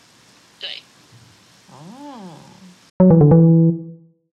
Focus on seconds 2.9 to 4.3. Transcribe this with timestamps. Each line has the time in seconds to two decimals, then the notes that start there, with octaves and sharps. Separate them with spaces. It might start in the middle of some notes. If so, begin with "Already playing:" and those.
3.00 F#3
3.11 E3
3.21 D3
3.31 E3